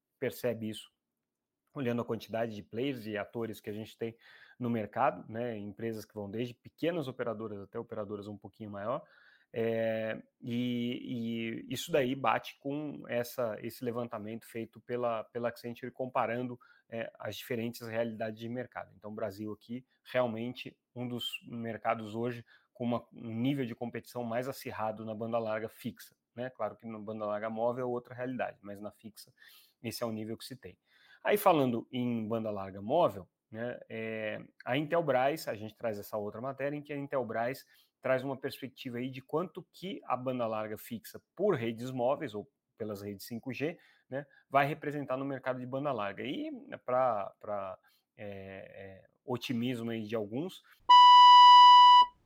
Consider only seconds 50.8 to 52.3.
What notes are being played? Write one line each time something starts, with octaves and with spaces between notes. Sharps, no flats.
B5